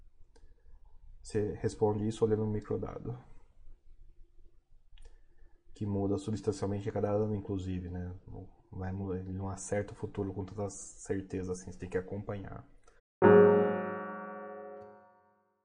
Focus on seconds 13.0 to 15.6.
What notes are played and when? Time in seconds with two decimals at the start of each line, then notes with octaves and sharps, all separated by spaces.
13.22 G#2 F#3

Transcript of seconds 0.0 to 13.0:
Você responde isso olhando no microdado. Que muda substancialmente a cada ano, inclusive, né? Vai mudar, ele não acerta o futuro com tanta certeza assim, você tem que acompanhar.